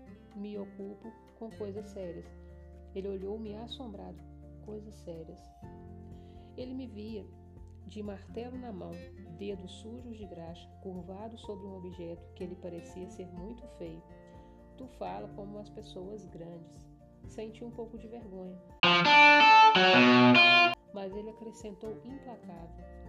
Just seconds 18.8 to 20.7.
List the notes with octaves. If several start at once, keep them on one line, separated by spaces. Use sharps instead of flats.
F3
D4
A4
F#3
B2
F4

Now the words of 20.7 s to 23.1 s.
mas ele acrescentou implacável: